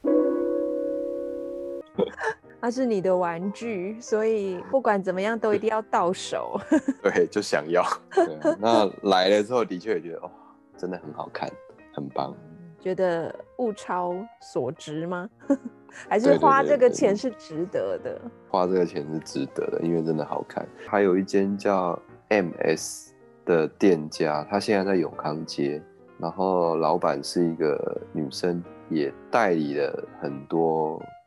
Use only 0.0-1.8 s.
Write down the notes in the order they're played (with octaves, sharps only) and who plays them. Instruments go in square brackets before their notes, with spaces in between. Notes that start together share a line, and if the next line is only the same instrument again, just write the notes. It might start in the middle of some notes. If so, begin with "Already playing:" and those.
[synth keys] C#4 D#4 F4 B4 C#5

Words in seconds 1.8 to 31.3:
它是你的玩具，所以不管怎么样都一定要到手。对，就想要。那来了之后，的确也觉得哦，真的很好看，很棒。觉得物超所值吗？还是花这个钱是值得的？花这个钱是值得的，因为真的好看。还有一间叫 MS 的店家，他现在在永康街，然后老板是一个女生，也代理了很多。